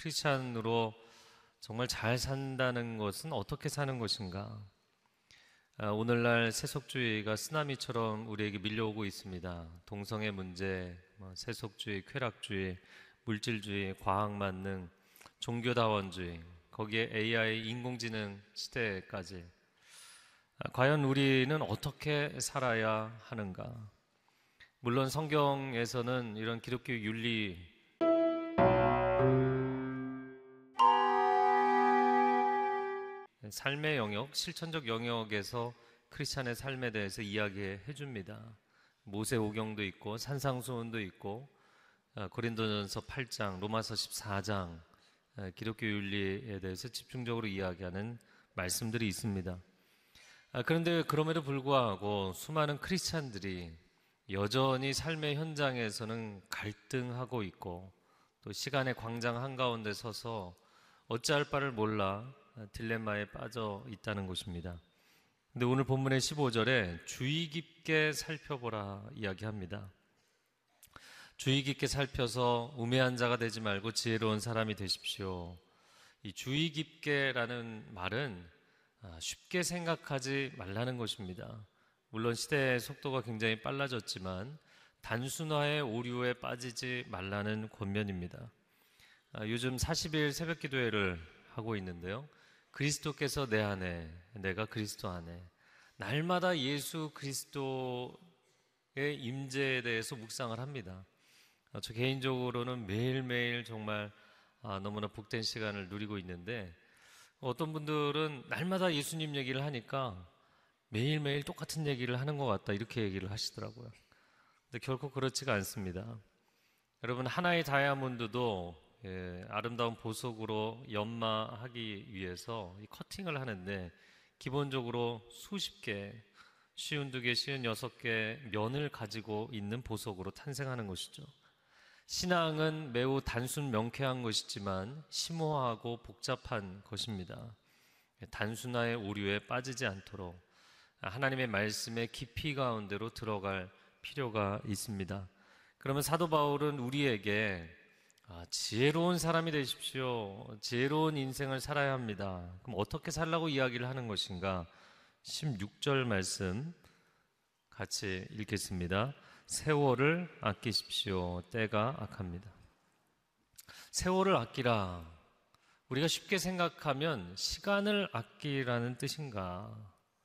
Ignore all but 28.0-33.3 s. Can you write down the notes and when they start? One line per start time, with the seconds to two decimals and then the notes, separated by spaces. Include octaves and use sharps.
28.01 E4
28.58 B1
29.19 C3
30.79 B3 G4 G#5 A#5 C6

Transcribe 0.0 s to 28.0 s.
크리스찬으로 정말 잘 산다는 것은 어떻게 사는 것인가? 아, 오늘날 세속주의가 쓰나미처럼 우리에게 밀려오고 있습니다. 동성애 문제, 뭐 세속주의, 쾌락주의, 물질주의, 과학만능, 종교다원주의, 거기에 AI, 인공지능 시대까지. 아, 과연 우리는 어떻게 살아야 하는가? 물론 성경에서는 이런 기독교 윤리,